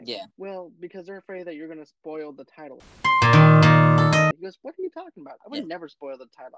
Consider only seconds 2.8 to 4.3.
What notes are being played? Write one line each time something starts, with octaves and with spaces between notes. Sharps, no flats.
C6
A#2
D#3
A#2
A4
D#5